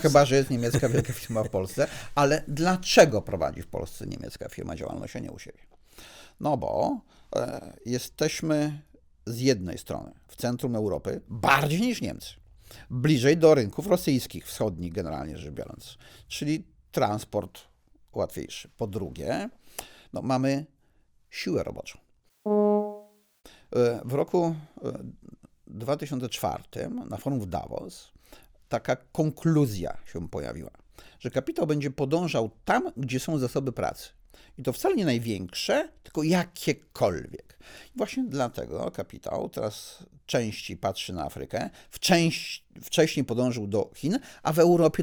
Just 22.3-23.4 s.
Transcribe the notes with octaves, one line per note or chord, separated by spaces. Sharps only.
G#3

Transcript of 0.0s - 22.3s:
chyba, że jest niemiecka wielka firma w Polsce, ale dlaczego prowadzi w Polsce niemiecka firma działalność, a nie u siebie? No bo e, jesteśmy z jednej strony w centrum Europy bardziej niż Niemcy, bliżej do rynków rosyjskich, wschodnich generalnie rzecz biorąc, czyli transport łatwiejszy. Po drugie, no, mamy siłę roboczą.